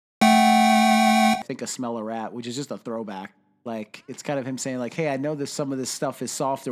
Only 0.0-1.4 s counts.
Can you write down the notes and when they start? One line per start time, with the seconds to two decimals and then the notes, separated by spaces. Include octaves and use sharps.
0.21 A3 F#5 G5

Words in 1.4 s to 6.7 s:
think a smell a rat, which is just a throwback. Like it's kind of him saying like, "Hey, I know this some of this stuff is softer